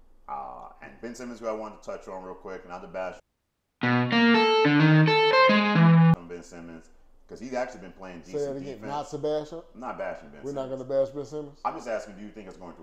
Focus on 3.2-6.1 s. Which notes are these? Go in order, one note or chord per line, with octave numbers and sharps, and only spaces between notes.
B2
A#3
A4
D3
D#3
A4
C5
G#3
E3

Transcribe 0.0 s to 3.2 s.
uh, and Ben Simmons, who I wanted to touch on real quick, not to bash